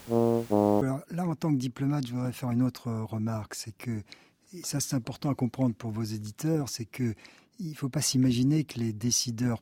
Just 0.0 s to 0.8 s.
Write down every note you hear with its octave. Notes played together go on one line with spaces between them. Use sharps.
A#2
G#2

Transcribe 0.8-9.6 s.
Alors là, en tant que diplomate, je voudrais faire une autre euh, remarque. C'est que, et ça c'est important à comprendre pour vos éditeurs, c'est que il faut pas s'imaginer que les décideurs